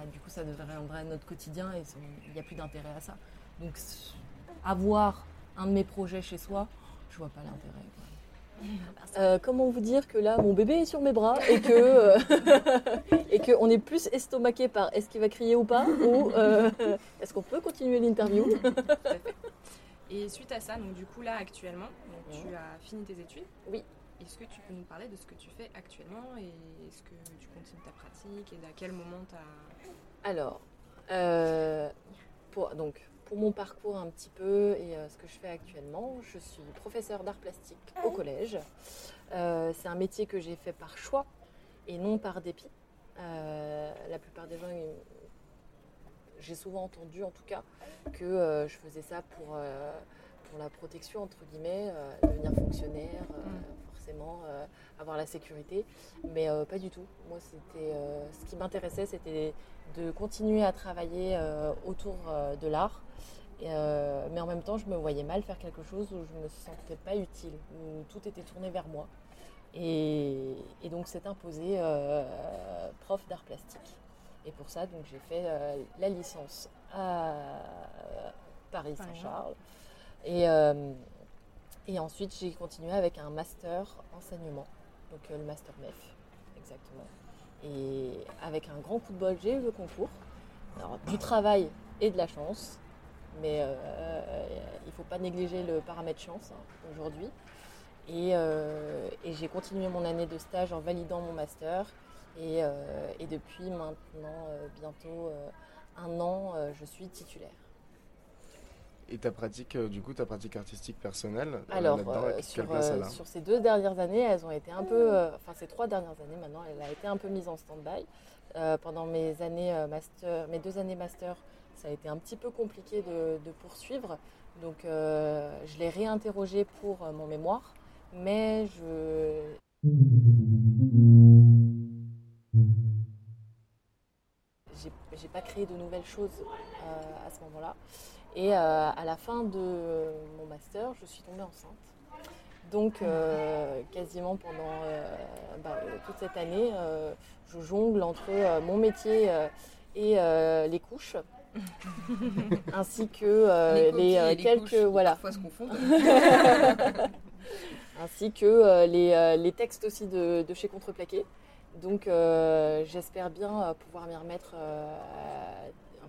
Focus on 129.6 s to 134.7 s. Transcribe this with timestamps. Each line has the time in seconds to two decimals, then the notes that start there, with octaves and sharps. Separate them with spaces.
129.83 D3
129.97 C3
130.10 A#2
130.24 A#2
130.37 A2
130.50 A2
130.64 A2
130.78 C3
130.91 A#2
132.53 A2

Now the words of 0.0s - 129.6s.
du coup ça deviendrait notre quotidien et il n'y a plus d'intérêt à ça. Donc avoir un de mes projets chez soi, je vois pas l'intérêt. Euh, comment vous dire que là mon bébé est sur mes bras et que euh, et que on est plus estomaqué par est-ce qu'il va crier ou pas ou euh, est-ce qu'on peut continuer l'interview Et suite à ça, donc du coup là actuellement, donc, Ouais. tu as fini tes études. Oui. Est-ce que tu peux nous parler de ce que tu fais actuellement et est-ce que tu continues ta pratique et à quel moment tu as... Alors, euh, pour, donc, pour mon parcours un petit peu et euh, ce que je fais actuellement, je suis professeure d'art plastique au collège. Euh, c'est un métier que j'ai fait par choix et non par dépit. Euh, la plupart des gens, j'ai souvent entendu en tout cas que euh, je faisais ça pour, euh, pour la protection, entre guillemets, euh, devenir fonctionnaire, euh, forcément euh, avoir la sécurité. Mais euh, pas du tout. Moi, c'était euh, ce qui m'intéressait, c'était de continuer à travailler autour de l'art. Et, euh, mais en même temps, je me voyais mal faire quelque chose où je me sentais pas utile, où tout était tourné vers moi. Et, et donc, c'est imposé euh, prof d'art plastique. Et pour ça, donc, j'ai fait euh, la licence à Paris Saint-Charles. Et, et ensuite, j'ai continué avec un master enseignement, donc euh, le master MEF, exactement. Et avec un grand coup de bol, j'ai eu le concours. Alors, du travail et de la chance, mais euh, il ne faut pas négliger le paramètre chance hein, aujourd'hui. Et, euh, j'ai continué mon année de stage en validant mon master. Et, euh, depuis maintenant, euh, bientôt euh, un an, euh, je suis titulaire. Et ta pratique, euh, du coup, ta pratique artistique personnelle, euh, Alors, euh, sur, place elle a sur ces deux dernières années, elles ont été un peu, enfin ces trois dernières années maintenant, elle a été un peu mise en stand-by. Pendant mes années master, mes deux années master, ça a été un petit peu compliqué de, de poursuivre. Donc, je l'ai réinterrogé pour mon mémoire, mais je